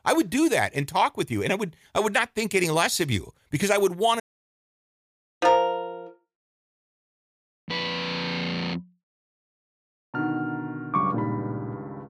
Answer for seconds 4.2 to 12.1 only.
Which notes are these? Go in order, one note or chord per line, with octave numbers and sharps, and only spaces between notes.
F3 A#4
F2 B4
B2 D3 D#3 A#5 F6
C#2 G2 F#3 C#6 D6
A#2 D#3 G3 B5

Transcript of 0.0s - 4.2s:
I would do that and talk with you. And I would I would not think any less of you because I would want